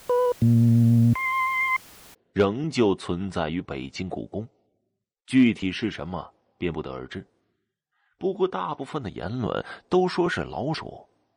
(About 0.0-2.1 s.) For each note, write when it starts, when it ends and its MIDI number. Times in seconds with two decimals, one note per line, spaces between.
0.09 0.32 71
0.42 1.13 46
1.15 1.76 84